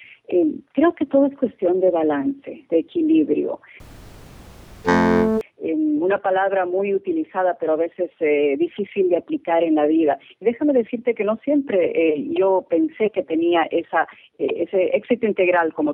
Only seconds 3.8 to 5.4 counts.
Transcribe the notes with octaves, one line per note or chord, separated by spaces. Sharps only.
F2 A3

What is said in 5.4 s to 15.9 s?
Una palabra muy utilizada, pero a veces difícil de aplicar en la vida. Y déjame decirte que no siempre yo pensé que tenía esa, ese éxito integral, como